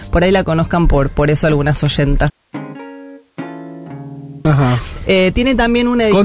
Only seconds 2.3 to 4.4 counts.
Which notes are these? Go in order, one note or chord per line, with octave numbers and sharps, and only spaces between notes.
D3 D#3 G3 G#3 C4 C#4
C#4 A#4
E3 C#4 D4 E4 F4 A4
D#2 C#3